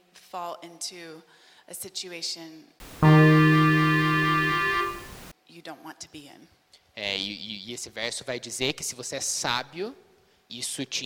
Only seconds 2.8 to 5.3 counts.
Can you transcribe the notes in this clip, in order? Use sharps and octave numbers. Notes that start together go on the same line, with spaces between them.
D#3 F4 G4